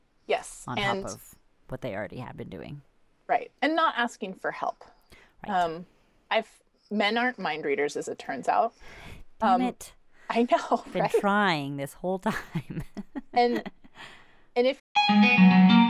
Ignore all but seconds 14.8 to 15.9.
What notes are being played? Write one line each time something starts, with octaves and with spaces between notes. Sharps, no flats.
G#5
G#3
B3
F#3
F#3
A#3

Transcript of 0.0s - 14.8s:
yes on and top of what they already have been doing. Right. And not asking for help. Right. Um, I've men aren't mind readers as it turns out. Damn um, it. I know. Been right? trying this whole time. and and if